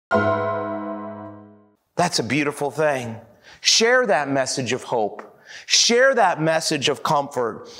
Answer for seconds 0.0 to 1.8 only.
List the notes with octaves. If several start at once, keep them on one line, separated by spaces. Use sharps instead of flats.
G#2 B4 E5 F#5 C6 F6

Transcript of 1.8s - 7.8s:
That's a beautiful thing. Share that message of hope. Share that message of comfort.